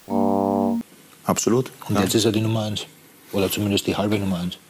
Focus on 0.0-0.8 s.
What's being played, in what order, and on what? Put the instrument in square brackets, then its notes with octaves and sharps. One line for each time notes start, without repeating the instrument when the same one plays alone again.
[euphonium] G2 [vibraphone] A#3